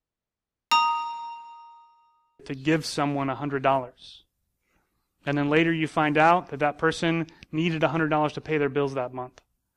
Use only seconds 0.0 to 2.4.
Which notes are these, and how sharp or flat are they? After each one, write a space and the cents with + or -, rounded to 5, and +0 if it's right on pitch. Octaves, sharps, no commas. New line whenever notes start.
A#5 +0 D#6 +0